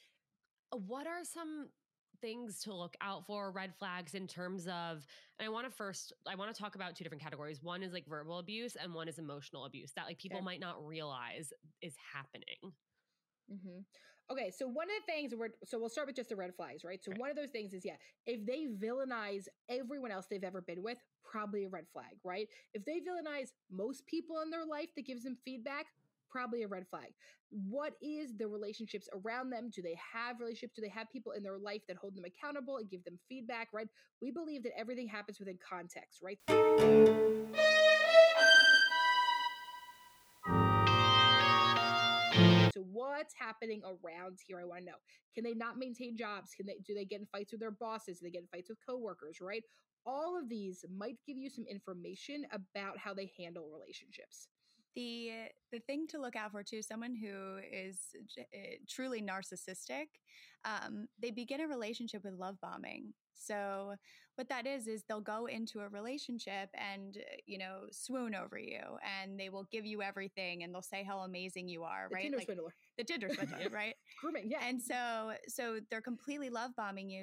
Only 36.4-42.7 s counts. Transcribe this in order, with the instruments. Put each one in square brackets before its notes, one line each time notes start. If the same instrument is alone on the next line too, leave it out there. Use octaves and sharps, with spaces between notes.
[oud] D#4 G4 A4
D2 D3 A3
A3
[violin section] D#5
E5
G6
B5
[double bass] G#1 F2 [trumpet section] G4 A#5 D#6
[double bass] A#2 [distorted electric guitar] C5
[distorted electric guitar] C#5
F5
[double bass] A2 F3 [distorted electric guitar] A#4 G5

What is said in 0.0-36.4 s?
what are some things to look out for, red flags in terms of, and I want to first, I want to talk about two different categories. One is like verbal abuse and one is emotional abuse that like people okay. might not realize is happening. Mm-hmm. Okay, so one of the things we're so we'll start with just the red flags, right? So right. one of those things is yeah, if they villainize everyone else they've ever been with, probably a red flag, right? If they villainize most people in their life that gives them feedback, probably a red flag. What is the relationships around them? Do they have relationships? Do they have people in their life that hold them accountable and give them feedback, right? We believe that everything happens within context, right?